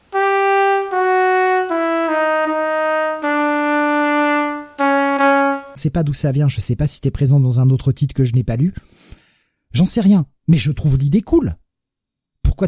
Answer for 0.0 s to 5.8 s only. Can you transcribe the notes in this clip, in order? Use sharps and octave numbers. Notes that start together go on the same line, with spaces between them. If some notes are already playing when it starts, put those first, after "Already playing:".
G4
F#4
E4
D#4
D#4
D4
C#4
C#4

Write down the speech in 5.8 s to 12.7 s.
sais pas d'où ça vient, je ne sais pas si t'es présent dans un autre titre que je n'ai pas lu. J'en sais rien, mais je trouve l'idée cool. Pourquoi